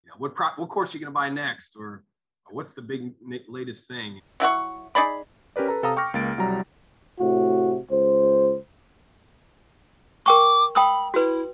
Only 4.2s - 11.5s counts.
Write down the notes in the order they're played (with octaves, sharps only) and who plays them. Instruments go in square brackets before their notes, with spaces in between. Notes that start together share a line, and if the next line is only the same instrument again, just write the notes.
[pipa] F#3 E4 F#5 C#6
D#4 G#4 D5 B5
[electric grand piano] C#4 G4 A#4 B4 D5
A4 B4 A#5
C3 A4 F5 A#5 D#6
G5 C#6 D6 F6 A#6
C#2 A#3 A6 D7
C2 F#3 G3 A#5
[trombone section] A2 C3 F#4
C#2 C5
[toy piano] A#4 G5 C#6 [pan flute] D6
[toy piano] G5 D#6 E6 [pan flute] B5
[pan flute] E4 [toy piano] F#4 B4